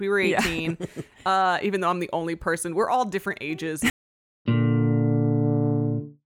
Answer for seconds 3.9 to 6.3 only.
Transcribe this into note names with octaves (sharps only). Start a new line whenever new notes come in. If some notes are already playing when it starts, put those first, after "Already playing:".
A#2 D3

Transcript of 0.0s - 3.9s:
We were Yeah. 18 uh even though i'm the only person we're all different ages.